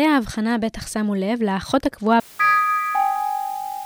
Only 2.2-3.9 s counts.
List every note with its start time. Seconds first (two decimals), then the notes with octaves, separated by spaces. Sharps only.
2.39 D#6 G#6 B6 D7
2.95 G5 G#5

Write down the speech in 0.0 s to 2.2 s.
ההבחנה בטח שמו לב לאחות הקבועה